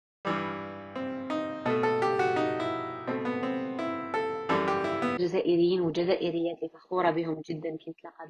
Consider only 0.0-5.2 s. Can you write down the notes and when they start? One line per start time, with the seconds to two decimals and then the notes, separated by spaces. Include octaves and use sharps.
0.25 G2 E3 G3
0.96 C4
1.30 D#4
1.66 B2 A4
1.70 A3
1.83 A4
2.02 G4
2.19 F#4
2.36 D#4
2.60 E4
3.07 B2 A3 C4
3.25 B3
3.43 C4
3.79 E4
4.14 A4
4.49 F#2 E3 G3 A4
4.68 G4
4.84 E4
5.02 B3